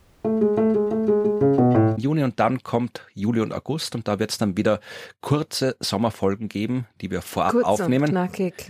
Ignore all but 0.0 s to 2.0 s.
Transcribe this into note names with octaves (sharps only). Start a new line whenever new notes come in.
A3
G#3
A3
G#3
A3
G#3
G#3
C#3
B2
A2